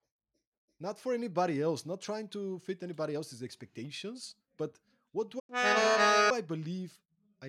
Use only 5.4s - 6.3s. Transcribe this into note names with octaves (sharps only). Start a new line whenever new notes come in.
B3
G#3
A3
G#3